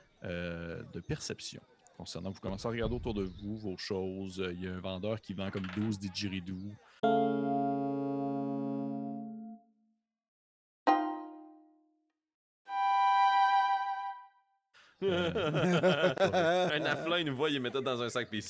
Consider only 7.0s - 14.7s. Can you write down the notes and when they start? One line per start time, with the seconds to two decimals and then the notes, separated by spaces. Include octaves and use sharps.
7.03 C#3 A3 F5
10.87 D#4 F4 G5
12.70 G5 B5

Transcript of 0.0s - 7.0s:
euh, de perception. Concernant, vous commencez à regarder autour de vous vos choses. Il y a un vendeur qui vend comme 12 didgeridoo.